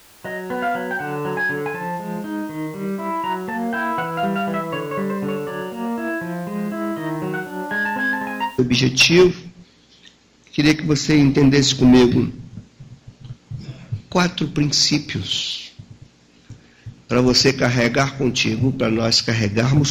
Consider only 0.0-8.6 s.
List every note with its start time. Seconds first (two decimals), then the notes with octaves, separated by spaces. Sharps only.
0.24 F#3 D#5
0.50 B3
0.62 F5
0.75 F#3
0.91 G5
0.99 D3 F#5
1.25 F#3
1.37 G#5
1.49 D3
1.66 G#5
1.74 F3 A5
1.99 G#3
2.24 D#4
2.49 D#3
2.74 G3
2.98 E4
3.24 F#3 A#5
3.48 A#3 A5
3.73 E4 G5
3.98 E3 F#5
4.17 F5
4.23 G3
4.36 F5
4.47 E3
4.54 E5
4.72 D3 C#5
4.91 C#5
4.97 G3
5.10 C5
5.22 D3
5.28 C#5
5.47 F#3 D5
5.72 A#3
5.98 E4
6.21 F3
6.47 G#3
6.72 E4
6.96 D#3 D#5
7.22 F#3
7.34 F#5
7.46 D4
7.71 G#3 G#5
7.85 A5
7.96 C4 G#5
8.13 A5
8.21 G#3
8.27 G#5
8.40 A#5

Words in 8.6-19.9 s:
objetivo. Queria que você entendesse comigo quatro princípios para você carregar contigo, para nós carregarmos